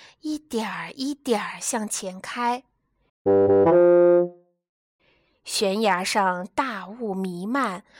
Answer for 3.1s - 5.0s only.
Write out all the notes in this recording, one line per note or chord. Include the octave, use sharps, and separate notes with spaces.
G2
G2
E3
F3